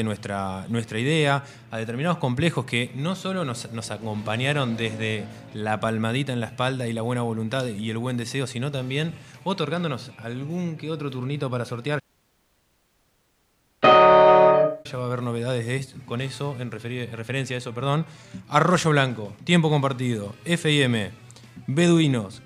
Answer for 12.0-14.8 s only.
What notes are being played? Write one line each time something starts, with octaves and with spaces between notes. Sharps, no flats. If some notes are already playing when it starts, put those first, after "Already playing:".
D3 F#3 D#5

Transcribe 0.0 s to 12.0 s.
nuestra, nuestra idea, a determinados complejos que no solo nos, acompañaron desde la palmadita en la espalda y la buena voluntad y el buen deseo, sino también otorgándonos algún que otro turnito para sortear,